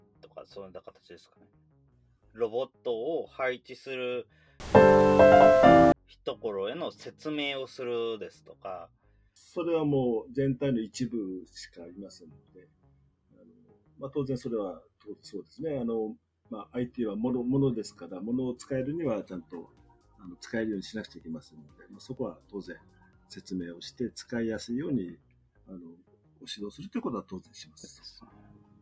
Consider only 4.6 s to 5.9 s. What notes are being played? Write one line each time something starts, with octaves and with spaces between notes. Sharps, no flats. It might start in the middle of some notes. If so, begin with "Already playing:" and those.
G2 D3 A4 C5
C5 E5
F5
C5 E5
F2 C3 E3 D5 F5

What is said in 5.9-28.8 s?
ところへの説明をするですとか。それはもう全体の一部しかありませんので、まあ、当然それはそうですね。あの、まあ、IT はもの、ものですから、ものを使えるにはちゃんと あの使えるようにしなくちゃいけませんので、まあ、そこは当然説明をして使いやすいように、あの、ご指導するということは当然します。